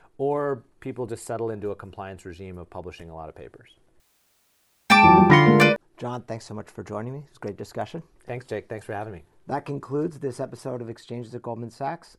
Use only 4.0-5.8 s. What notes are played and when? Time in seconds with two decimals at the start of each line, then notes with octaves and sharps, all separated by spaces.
4.90 G#3 G5 A5 D6
5.03 F2 E3 F#3
5.16 F3 G3
5.30 D3 F4 B5 C6 A#6 C#7
5.46 G#3 A3 A#4
5.60 B4 D5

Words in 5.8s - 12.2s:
John thanks so much for joining me. It's a great discussion. Thanks jake. Thanks for having me. That concludes this episode of exchanges at goldman sachs.